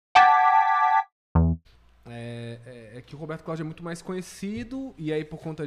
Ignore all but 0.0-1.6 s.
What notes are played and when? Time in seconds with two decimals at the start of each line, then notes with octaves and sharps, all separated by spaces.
0.15 F#5 G5 A5 D6 G#6 B6
1.35 E2